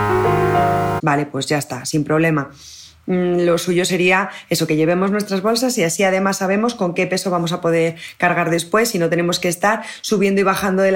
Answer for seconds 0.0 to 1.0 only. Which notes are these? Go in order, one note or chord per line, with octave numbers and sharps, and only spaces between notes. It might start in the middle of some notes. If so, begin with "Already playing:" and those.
Already playing: G#2
F#4
D#3 F4
F#4
F#3 F5